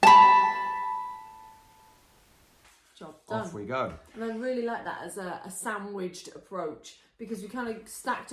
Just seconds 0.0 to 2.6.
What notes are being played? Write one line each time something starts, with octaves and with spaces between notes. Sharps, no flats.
A5 B5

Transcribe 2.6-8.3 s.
Job done. Off we go. And I really like that as a, a sandwiched approach because we kind of stacked